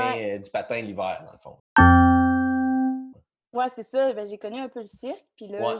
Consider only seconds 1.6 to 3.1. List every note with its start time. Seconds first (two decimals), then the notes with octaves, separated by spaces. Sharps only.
1.76 F2 C4 A5 G6